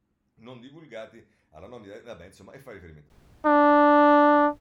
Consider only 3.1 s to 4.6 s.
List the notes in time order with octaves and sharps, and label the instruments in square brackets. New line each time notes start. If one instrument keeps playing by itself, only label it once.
[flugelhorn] D4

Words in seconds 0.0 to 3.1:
non divulgati alla nomina, vabbè insomma, e fa riferimento.